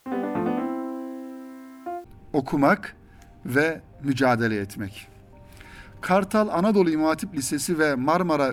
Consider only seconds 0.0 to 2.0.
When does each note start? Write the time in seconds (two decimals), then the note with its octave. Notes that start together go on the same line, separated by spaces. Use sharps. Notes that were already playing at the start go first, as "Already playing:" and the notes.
0.06 C4
0.12 G3 B3
0.23 B3 D4
0.35 F3 A3
0.46 B3 D4
0.57 C4 E4
1.86 F4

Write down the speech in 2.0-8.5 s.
Okumak ve mücadele etmek. Kartal Anadolu İmam Hatip Lisesi ve Marmara